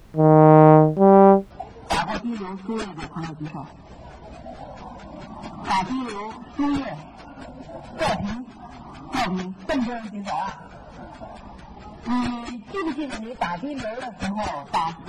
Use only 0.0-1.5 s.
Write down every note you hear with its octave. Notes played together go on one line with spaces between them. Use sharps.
D#3
G3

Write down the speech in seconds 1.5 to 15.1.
打过滴流、输液的朋友举手。打滴流、输液、吊瓶、吊瓶，这么多人举手啊？你记不记得你打滴流的时候、打